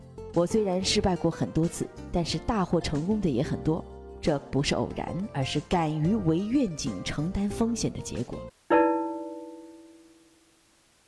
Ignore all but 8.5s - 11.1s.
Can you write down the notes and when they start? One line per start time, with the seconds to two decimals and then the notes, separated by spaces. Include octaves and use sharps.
8.70 D#4 E4 B4 D5 A5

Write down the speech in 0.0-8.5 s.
：“我虽然失败过很多次，但是大获成功的也很多。”这不是偶然，而是敢于为愿景承担风险的结果。